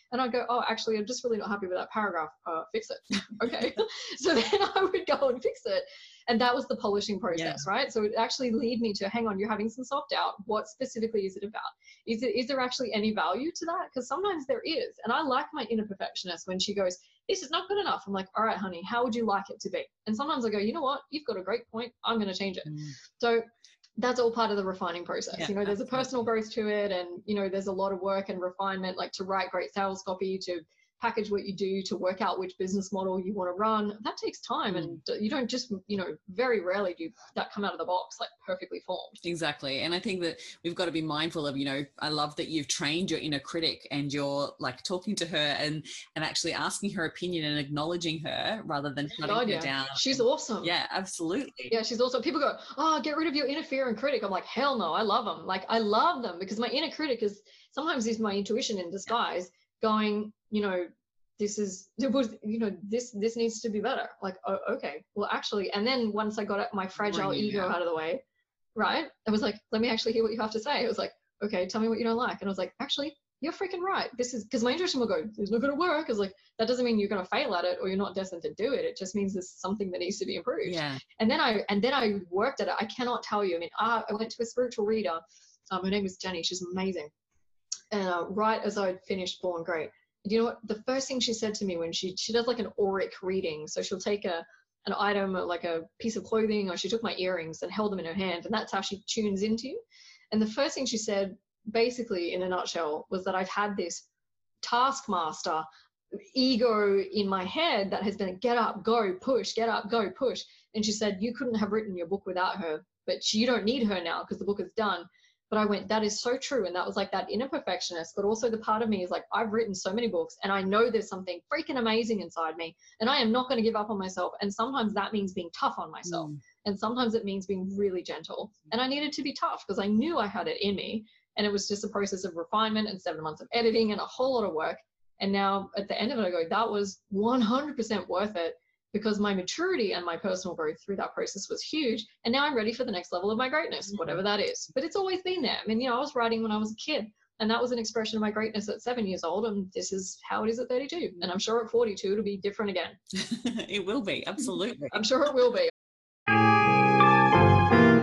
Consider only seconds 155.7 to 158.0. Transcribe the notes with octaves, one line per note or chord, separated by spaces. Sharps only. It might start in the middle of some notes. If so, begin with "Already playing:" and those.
A2 G4 G#4 G#5
C2
A5 D6
G1 C3 F3 A4 C6
B1 E3 A#3 F4 G4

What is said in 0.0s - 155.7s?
And I'd go, oh, actually, I'm just really not happy with that paragraph. Uh, fix it. okay. so then I would go and fix it and that was the polishing process yeah. right? So it actually lead me to hang on you're having some self doubt what specifically is it about? Is it is there actually any value to that? Because sometimes there is. And i like my inner perfectionist when she goes this is not good enough. I'm like all right honey how would you like it to be? And sometimes i go you know what? You've got a great point. I'm going to change it. Mm. so that's all part of the refining process. Yeah, you know, there's absolutely. a personal growth to it, and you know, there's a lot of work and refinement, like to write great sales copy, to package what you do to work out which business model you want to run that takes time and mm. you don't just you know very rarely do that come out of the box like perfectly formed. Exactly and i think that we've got to be mindful of you know i love that you've trained your inner critic and you're like talking to her and and actually asking her opinion and acknowledging her rather than shutting God, her yeah. down. She's awesome. Yeah absolutely. Yeah she's awesome. People go oh get rid of your interfering critic. I'm like hell no i love them like i love them because my inner critic is sometimes is my intuition in disguise going you know this is you know this this needs to be better. Like oh, okay. Well actually and then once i got my fragile ego out. out of the way right? I was like let me actually hear what you have to say. It was like okay tell me what you don't like. And i was like actually you're freaking right. This is because my intuition will go it's not going to work. It's like that doesn't mean you're going to fail at it or you're not destined to do it. It just means there's something that needs to be improved. Yeah. And then i and then i worked at it. I cannot tell you. I mean i, I went to a spiritual reader. Um, her name is jenny. She's amazing uh, right as i'd finished born great you know what? The first thing she said to me when she she does like an auric reading, so she'll take a an item like a piece of clothing, or she took my earrings and held them in her hand, and that's how she tunes into you. And the first thing she said, basically in a nutshell, was that I've had this taskmaster ego in my head that has been get up, go, push, get up, go, push. And she said, You couldn't have written your book without her, but you don't need her now because the book is done. But I went, that is so true. And that was like that inner perfectionist. But also the part of me is like, I've written so many books and I know there's something freaking amazing inside me. And I am not going to give up on myself. And sometimes that means being tough on myself. Mm. And sometimes it means being really gentle. And I needed to be tough because I knew I had it in me. And it was just a process of refinement and seven months of editing and a whole lot of work. And now at the end of it, I go, that was 100% worth it because my maturity and my personal growth through that process was huge. And now I'm ready for the next level of my greatness, mm-hmm. whatever that is. But it's always been there. I mean, you know, I was writing when I was a kid, and that was an expression of my greatness at seven years old. And this is how it is at 32. And I'm sure at 42 it'll be different again. it will be, absolutely. I'm sure it will be.